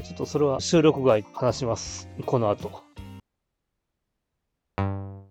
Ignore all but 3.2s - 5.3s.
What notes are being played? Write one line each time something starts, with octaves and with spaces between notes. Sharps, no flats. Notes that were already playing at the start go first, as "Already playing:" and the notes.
G2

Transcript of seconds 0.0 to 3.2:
ちょっとそれは収録外話します。この後。